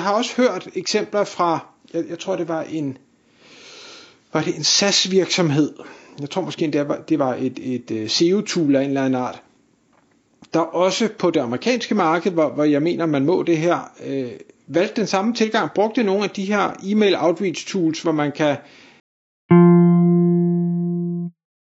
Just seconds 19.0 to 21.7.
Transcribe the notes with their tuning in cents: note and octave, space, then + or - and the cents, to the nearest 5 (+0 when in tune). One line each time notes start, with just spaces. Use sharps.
F3 -15 F4 -5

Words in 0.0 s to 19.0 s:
har også hørt eksempler fra, jeg, jeg tror det var en, var det en SaaS virksomhed, jeg tror måske det var, det var et, et, øh, et SEO-tool af en eller anden art, der også på det amerikanske marked, hvor, hvor jeg mener, man må det her, øh, valgte den samme tilgang, brugte nogle af de her email outreach tools, hvor man kan,